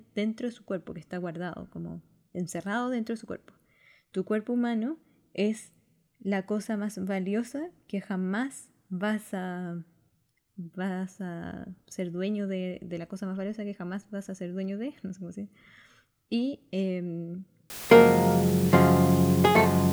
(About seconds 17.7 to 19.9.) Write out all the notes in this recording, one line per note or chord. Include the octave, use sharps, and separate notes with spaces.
F#2 C#3 F3 G#3 A#3 A#4
F#2 C#3 F3 G#3
G#4
F#2 C#3 F3 G#3 A3 A4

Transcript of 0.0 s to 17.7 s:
dentro de su cuerpo, que está guardado, como encerrado dentro de su cuerpo. Tu cuerpo humano es la cosa más valiosa que jamás vas a, vas a ser dueño de, la cosa más valiosa que jamás vas a ser dueño de, no sé cómo decir, y, em,